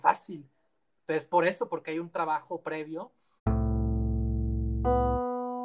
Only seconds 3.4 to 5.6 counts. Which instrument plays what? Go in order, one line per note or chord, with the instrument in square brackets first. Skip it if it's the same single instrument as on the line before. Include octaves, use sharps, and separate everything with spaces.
[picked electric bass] C2 A2
[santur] B3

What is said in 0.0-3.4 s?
fácil, pero es por eso, porque hay un trabajo previo,